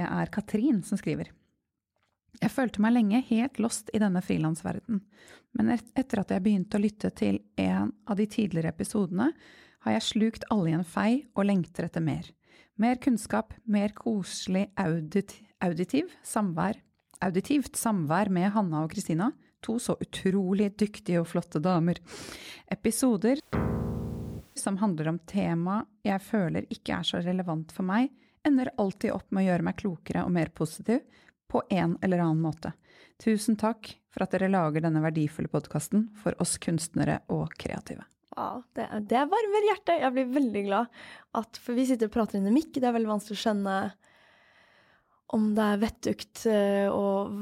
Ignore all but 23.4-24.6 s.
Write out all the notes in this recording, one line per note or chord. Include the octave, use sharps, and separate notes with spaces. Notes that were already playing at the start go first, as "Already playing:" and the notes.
A#1 D#2 G#2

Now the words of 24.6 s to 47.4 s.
som handler om tema jeg føler ikke er så relevant for meg, ender alltid opp med å gjøre meg klokere og mer positiv på en eller annen måte. Tusen takk for at dere lager denne verdifulle podkasten for oss kunstnere og kreative. Ja, det, det varmer hjertet. Jeg blir veldig glad. At, for vi sitter og prater inn i mikk. Det er veldig vanskelig å skjønne om det er vettugt eh, og